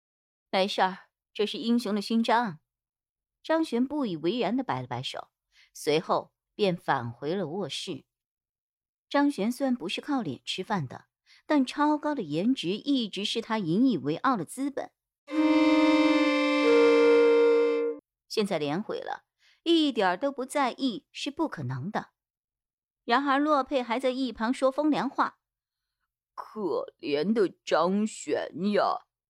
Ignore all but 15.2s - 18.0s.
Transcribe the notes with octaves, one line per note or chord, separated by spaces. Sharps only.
D4 D#4 C5
A#4